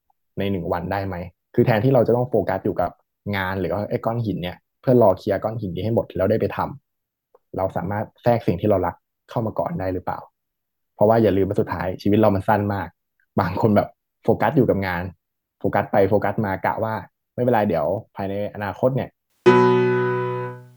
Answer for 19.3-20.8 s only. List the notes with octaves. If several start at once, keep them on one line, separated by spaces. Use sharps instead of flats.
B2 F#3 B3